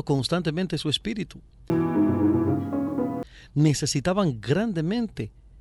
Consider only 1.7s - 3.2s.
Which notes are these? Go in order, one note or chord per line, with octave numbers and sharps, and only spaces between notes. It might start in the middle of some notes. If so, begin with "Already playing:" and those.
Already playing: B2 E3
G#2
B2
G#2
B2
C#3
C#4
C#4
B3